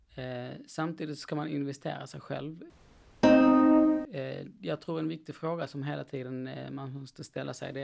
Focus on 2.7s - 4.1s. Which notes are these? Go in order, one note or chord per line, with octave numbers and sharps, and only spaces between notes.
C4 D#4